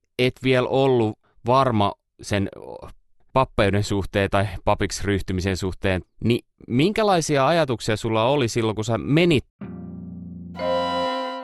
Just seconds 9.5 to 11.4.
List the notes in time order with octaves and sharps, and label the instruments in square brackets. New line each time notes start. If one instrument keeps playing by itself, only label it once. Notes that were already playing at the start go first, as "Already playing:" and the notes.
[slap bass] F2 A#2 G3
[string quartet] C4 [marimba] C5 D#5 [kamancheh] F5 B5